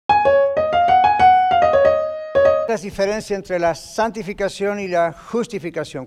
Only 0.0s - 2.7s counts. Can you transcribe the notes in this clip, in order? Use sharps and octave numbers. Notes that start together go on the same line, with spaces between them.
G#5
C#5
D#5
F5
F#5
G#5
F#5
F5
D#5
C#5
D#5
C#5
D#5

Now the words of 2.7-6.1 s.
la diferencia entre la santificación y la justificación?